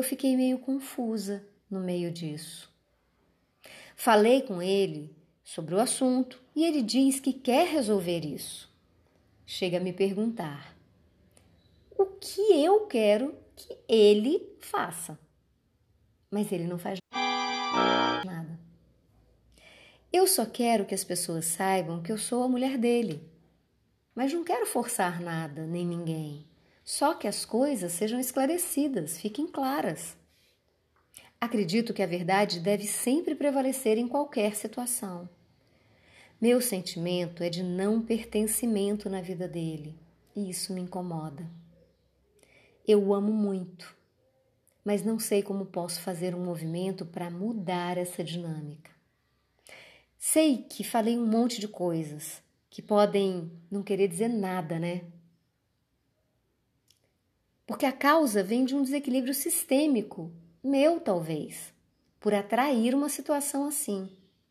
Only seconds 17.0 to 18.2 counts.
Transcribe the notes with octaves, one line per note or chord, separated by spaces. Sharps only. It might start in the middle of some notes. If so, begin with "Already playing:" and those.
B3 G#4 G5 B5 D6
B1 A#4 G#5 A#5 E6 G6